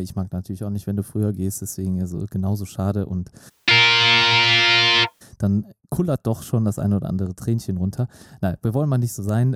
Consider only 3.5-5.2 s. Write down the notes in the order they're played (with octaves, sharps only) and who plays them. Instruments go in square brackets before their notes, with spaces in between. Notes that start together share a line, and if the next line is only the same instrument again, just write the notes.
[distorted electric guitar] F4 A#4